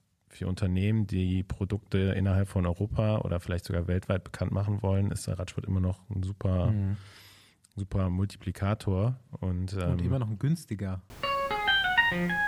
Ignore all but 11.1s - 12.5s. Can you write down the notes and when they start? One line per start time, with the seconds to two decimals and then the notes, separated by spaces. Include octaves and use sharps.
11.23 C#5
11.51 G#4
11.68 G5
11.84 F#5
11.98 A#5
12.12 F3
12.30 G#5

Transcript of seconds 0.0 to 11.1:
für Unternehmen, die Produkte innerhalb von Europa oder vielleicht sogar weltweit bekannt machen wollen, ist der Radsport immer noch ein super, super Multiplikator. Und, ähm, Und immer noch ein günstiger.